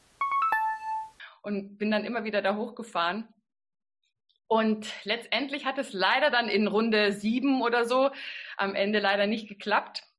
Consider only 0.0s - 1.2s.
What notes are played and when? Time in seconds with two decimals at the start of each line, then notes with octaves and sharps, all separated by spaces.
0.21 C#6
0.32 C#6
0.42 E6
0.52 A5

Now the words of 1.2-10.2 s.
und bin dann immer wieder da hochgefahren. Und letztendlich hat es leider dann in Runde sieben oder so am Ende leider nicht geklappt.